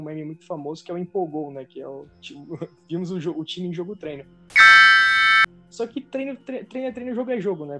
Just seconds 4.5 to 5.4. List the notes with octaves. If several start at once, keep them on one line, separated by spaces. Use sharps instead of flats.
E6 G6 A6 B6 C#7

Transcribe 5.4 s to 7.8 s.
Só que treino, treino é treino, jogo é jogo, né?